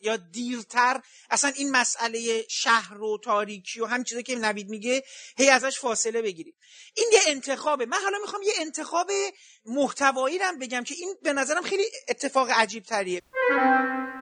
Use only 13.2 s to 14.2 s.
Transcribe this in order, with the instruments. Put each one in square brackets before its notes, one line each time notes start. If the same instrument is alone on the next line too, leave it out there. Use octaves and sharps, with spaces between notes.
[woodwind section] C5
B4
C#4
C4